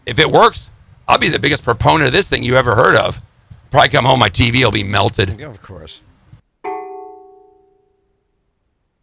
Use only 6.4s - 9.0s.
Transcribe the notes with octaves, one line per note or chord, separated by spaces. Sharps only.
E4 G4 G#4 F#5 A5 C#6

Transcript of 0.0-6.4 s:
If it works, I'll be the biggest proponent of this thing you ever heard of. Probably come home, my TV will be melted. Yeah, of course.